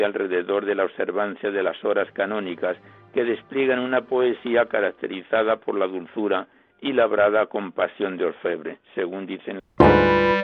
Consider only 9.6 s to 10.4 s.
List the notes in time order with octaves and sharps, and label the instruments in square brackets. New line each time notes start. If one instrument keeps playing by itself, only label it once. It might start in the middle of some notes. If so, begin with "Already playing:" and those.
[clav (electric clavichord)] D2 G#2 [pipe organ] G3 [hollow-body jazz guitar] F4 G#5 [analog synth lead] B4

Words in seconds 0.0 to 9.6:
alrededor de la observancia de las horas canónicas que despliegan una poesía caracterizada por la dulzura y labrada con pasión de orfebre, según dice en